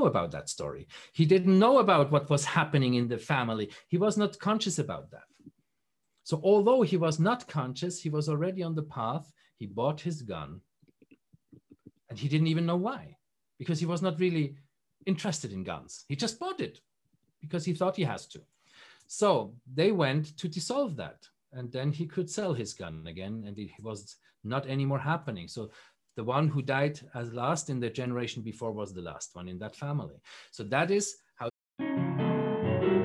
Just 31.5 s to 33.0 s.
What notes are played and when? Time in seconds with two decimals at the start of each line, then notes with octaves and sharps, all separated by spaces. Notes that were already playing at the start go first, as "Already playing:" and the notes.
31.79 C#4 D#4
31.97 C#3 F3
32.19 G#3 B3 A4 D#5
32.62 G2 B2 G3 D#4 C#5
32.81 E4 F#4 G4 A#4 D5 E5